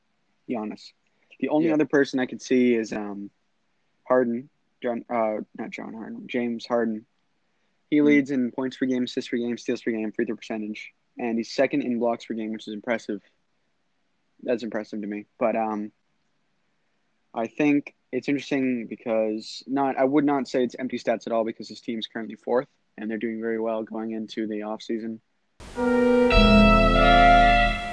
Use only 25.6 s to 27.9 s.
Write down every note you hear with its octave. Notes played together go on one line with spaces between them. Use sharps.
G3 B3 G4 A#4
D#1 F2 G#3 E5
D5 F5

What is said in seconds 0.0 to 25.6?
Giannis. The only Yeah. other person I could see is um, Harden, John, uh, not John Harden, James Harden. He leads in points per game, assists per game, steals per game, free throw percentage, and he's second in blocks per game, which is impressive. That's impressive to me. But um, I think it's interesting because not I would not say it's empty stats at all because his team's currently fourth and they're doing very well going into the off season